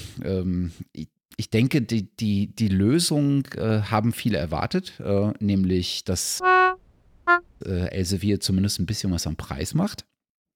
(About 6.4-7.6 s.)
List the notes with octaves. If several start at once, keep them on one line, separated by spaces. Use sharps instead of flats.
F#4
F4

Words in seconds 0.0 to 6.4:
ähm, ich, ich denke, die, die, die Lösung äh, haben viele erwartet, äh, nämlich, dass